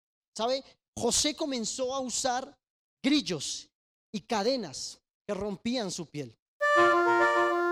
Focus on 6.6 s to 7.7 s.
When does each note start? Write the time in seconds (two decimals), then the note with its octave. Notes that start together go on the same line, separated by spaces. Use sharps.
6.61 D5
6.77 F4
6.92 F4
7.06 A#4
7.20 D5
7.35 F4
7.50 F4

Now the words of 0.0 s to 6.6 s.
¿Sabe? José comenzó a usar grillos y cadenas que rompían su piel.